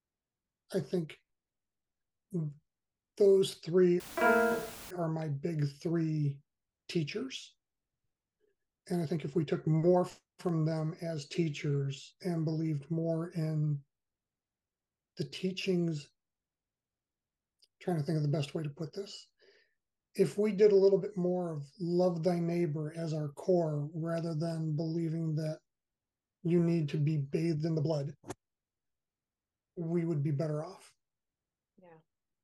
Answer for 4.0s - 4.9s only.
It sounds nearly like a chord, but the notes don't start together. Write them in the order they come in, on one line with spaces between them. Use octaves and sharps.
E4 A#3 A3